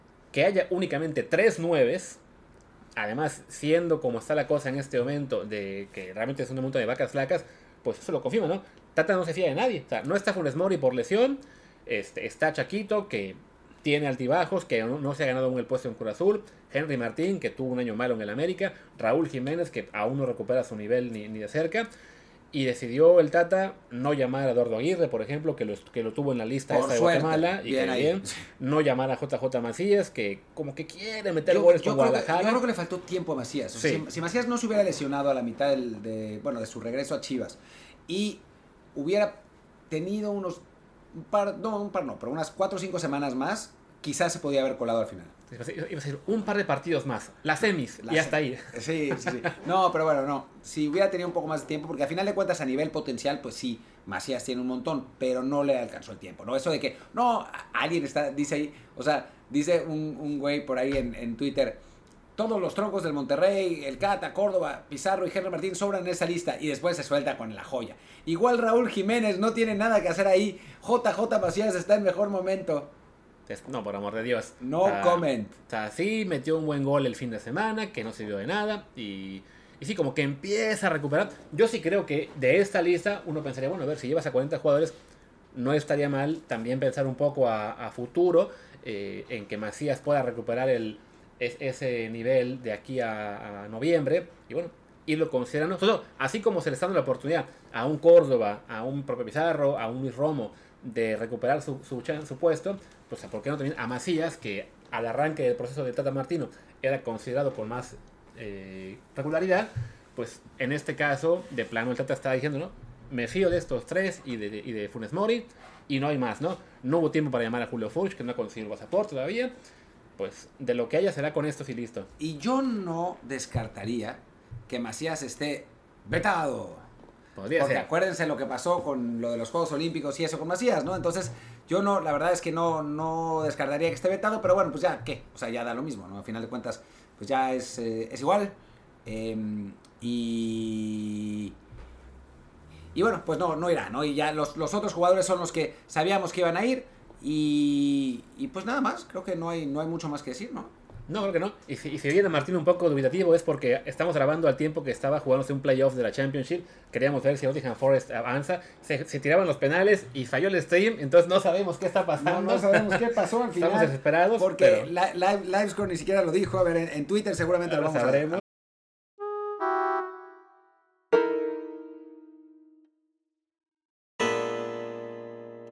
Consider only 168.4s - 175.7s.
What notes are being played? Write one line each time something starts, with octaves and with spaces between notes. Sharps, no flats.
G#4
E4 F#4 G4
D#4 E4 A4 A#4
A#2 G#3 B3 D4 B4 E5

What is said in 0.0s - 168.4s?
que haya únicamente tres nueves, además siendo como está la cosa en este momento de que realmente es un momento de vacas flacas, pues eso lo confirma, ¿no? Tata no se fía de nadie, o sea, no está Funes Mori por lesión, este, está Chaquito que tiene altibajos, que no, no se ha ganado aún el puesto en Cruz Azul, Henry Martín que tuvo un año malo en el América, Raúl Jiménez que aún no recupera su nivel ni, ni de cerca, y decidió el Tata no llamar a Eduardo Aguirre, por ejemplo, que lo, que lo tuvo en la lista esta de suerte. Guatemala, y Bien que bien, no llamar a JJ Macías, que como que quiere meter goles con creo que, Guadalajara. yo creo que le faltó tiempo a Macías. O sea, Sí. si, si Macías no se hubiera lesionado a la mitad del- de, bueno, de su regreso a Chivas y hubiera tenido unos un par, no, un par no, pero unas cuatro o cinco semanas más, quizás se podía haber colado al final. Iba a ser un par de partidos más. Las semis. La y hasta se- ahí. Sí, sí, sí. No, pero bueno, no. Si hubiera tenido un poco más de tiempo, porque al final de cuentas a nivel potencial, pues sí, Macías tiene un montón, pero no le alcanzó el tiempo, ¿no? Eso de que, no, alguien está, dice ahí, o sea, dice un, un güey por ahí en, en Twitter, todos los troncos del Monterrey, el Cata, Córdoba, Pizarro y Henry Martín sobran en esa lista y después se suelta con la joya. Igual Raúl Jiménez no tiene nada que hacer ahí, JJ Macías está en mejor momento. No, por amor de Dios. No O sea, comment. O sea, sí, metió un buen gol el fin de semana, que no sirvió de nada. Y, y sí, como que empieza a recuperar. Yo sí creo que de esta lista uno pensaría, bueno, a ver, si llevas a 40 jugadores, no estaría mal también pensar un poco a, a futuro eh, en que Macías pueda recuperar el, es- ese nivel de aquí a, noviembre. Y bueno, irlo considerando. Todo, así como se le está dando la oportunidad a un Córdoba, a un propio Pizarro, a un Luis Romo de recuperar su, su puesto, pues ¿por qué no también a Macías, que al arranque del proceso de Tata Martino era considerado con más eh, regularidad? Pues en este caso, de plano, el Tata está diciendo, ¿no? Me fío de estos tres y de, y de Funes Mori y no hay más, ¿no? No hubo tiempo para llamar a Julio Furch, que no ha conseguido el pasaporte todavía. Pues de lo que haya será con estos y listo. Y yo no descartaría que Macías esté vetado. Podría Porque ser. acuérdense lo que pasó con lo de los Juegos Olímpicos y eso con Macías, ¿no? Entonces, yo no, la verdad es que no, no descartaría que esté vetado, pero bueno, pues ya, ¿qué? O sea, ya da lo mismo, ¿no? Al final de cuentas, pues ya es, eh, es igual. Eh, y. Y bueno, pues no, no irá, ¿no? Y ya los, los otros jugadores son los que sabíamos que iban a ir. Y, y pues nada más, creo que no hay, no hay mucho más que decir, ¿no? No, creo que no. Y si, y si viene Martín un poco dubitativo es porque estamos grabando al tiempo que estaba jugándose un playoff de la Championship. Queríamos ver si Nottingham Forest avanza. Se, se tiraban los penales y falló el stream, entonces no sabemos qué está pasando. No, no sabemos qué pasó al final. Estamos desesperados. Porque pero, Li- Live, Livescore ni siquiera lo dijo. A ver, en, en Twitter seguramente lo a- sabremos.